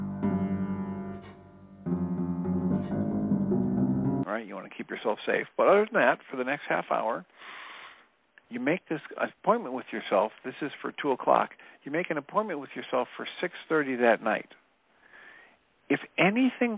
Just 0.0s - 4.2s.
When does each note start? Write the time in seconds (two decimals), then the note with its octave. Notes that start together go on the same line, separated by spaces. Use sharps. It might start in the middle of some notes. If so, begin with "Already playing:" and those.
Already playing: G1 G2
0.23 G2
0.30 F#2
1.86 F2
1.91 F#2
2.18 F2
2.44 F#2
2.53 F2
2.61 F#2
2.70 G1 G2
2.91 G#1 G#2
3.10 G#1 G#2
3.31 G1 G2
3.51 B1 B2
3.77 C2 C3
4.05 C#3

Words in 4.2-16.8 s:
right? You want to keep yourself safe. But other than that, for the next half hour, you make this appointment with yourself. This is for 2 o'clock. You make an appointment with yourself for 6.30 that night. If anything